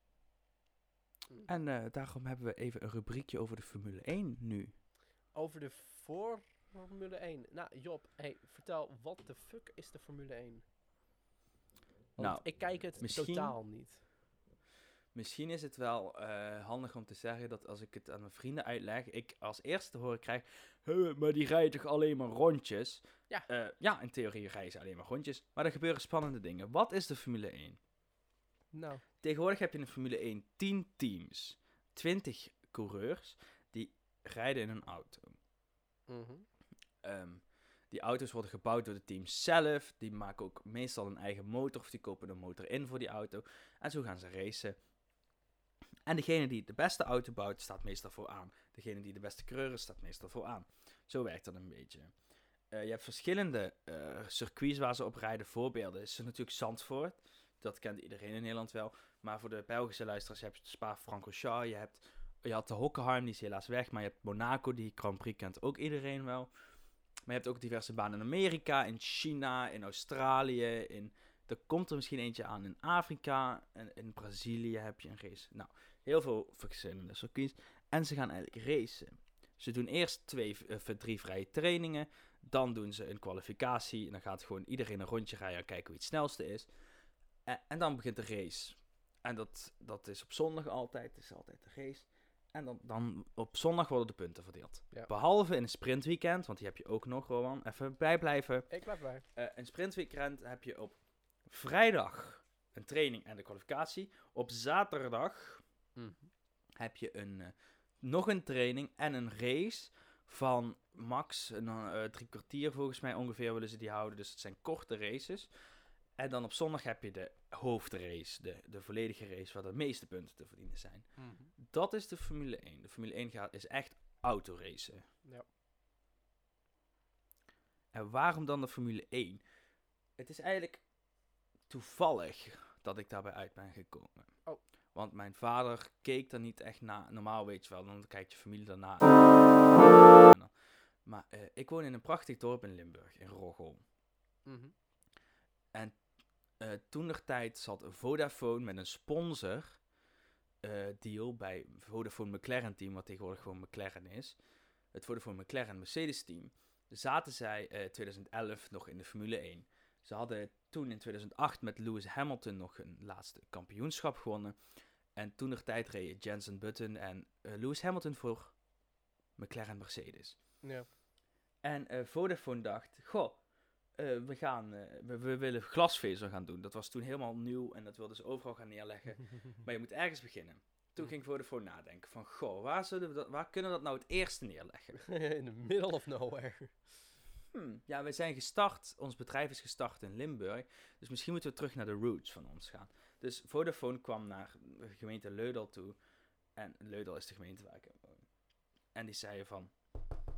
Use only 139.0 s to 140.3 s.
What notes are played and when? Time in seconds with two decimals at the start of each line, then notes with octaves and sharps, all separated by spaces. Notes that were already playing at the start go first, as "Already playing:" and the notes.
Already playing: D3 G3 C4 D#4
139.75 F3 A#3 D4 A4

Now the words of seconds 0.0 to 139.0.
Mm. En eh, daarom hebben we even een rubriekje over de Formule 1 nu. Over de voor Formule 1. Nou, Job, hey, vertel, wat de fuck is de Formule 1? Want Nou, ik kijk het misschien- totaal niet. Misschien is het wel eh, handig om te zeggen dat als ik het aan mijn vrienden uitleg, ik als eerste te horen krijg, "Huh, maar die rijden toch alleen maar rondjes? Ja. Eh, ja, in theorie rijden ze alleen maar rondjes, maar er gebeuren spannende dingen. Wat is de Formule 1? Nou, Tegenwoordig heb je in de Formule 1 10 teams, 20 coureurs die rijden in een auto. mhm. Ehm, die auto's worden gebouwd door de teams zelf. Die maken ook meestal een eigen motor of die kopen een motor in voor die auto. En zo gaan ze racen. En degene die de beste auto bouwt, staat meestal vooraan. Degene die de beste is, staat meestal vooraan. Zo werkt dat een beetje. Eh, je hebt verschillende eh, circuits waar ze op rijden. Voorbeelden is natuurlijk Zandvoort. Dat kent iedereen in Nederland wel. Maar voor de Belgische luisteraars je Spa-Francorchamps. Je, hebt, je had de Hockenheim, die is helaas weg. Maar je hebt Monaco, die Grand Prix kent ook iedereen wel. Maar je hebt ook diverse banen in Amerika, in China, in Australië. In, er komt er misschien eentje aan in Afrika. En in Brazilië heb je een race. Nou, heel veel verschillende circuits. En ze gaan eigenlijk racen. Ze doen eerst twee, eh, drie vrije trainingen. Dan doen ze een kwalificatie. En dan gaat gewoon iedereen een rondje rijden en kijken wie het snelste is. En dan begint de race. En dat, dat is op zondag altijd. Het is altijd de race. En dan, dan op zondag worden de punten verdeeld. Ja. Behalve in een sprintweekend, want die heb je ook nog, Rowan. Even bijblijven. Ik blijf bij. Eh een sprintweekend heb je op vrijdag een training en de kwalificatie. Op zaterdag heb je een, eh, nog een training en een race van max een, eh, drie kwartier volgens mij ongeveer willen ze die houden. Dus het zijn korte races. En dan op zondag heb je de hoofdrace, de, de volledige race waar de meeste punten te verdienen zijn. Dat is de Formule 1. De Formule 1 gaat, is echt autoracen. Ja. En waarom dan de Formule 1? Het is eigenlijk toevallig dat ik daarbij uit ben gekomen. Oh. Want mijn vader keek er niet echt naar. Normaal weet je wel, dan kijkt je familie daarna.